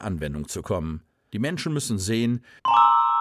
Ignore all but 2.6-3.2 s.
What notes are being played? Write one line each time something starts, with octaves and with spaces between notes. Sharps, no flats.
G#5 A#5 C6 D6 E6